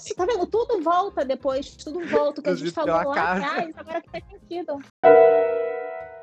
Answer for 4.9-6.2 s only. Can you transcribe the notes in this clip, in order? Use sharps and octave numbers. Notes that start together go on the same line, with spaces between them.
A#4 B4 E5 F#5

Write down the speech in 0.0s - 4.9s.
Tá vendo? Tudo volta depois, tudo volta. O que a gente falou lá casa. atrás, agora que faz sentido.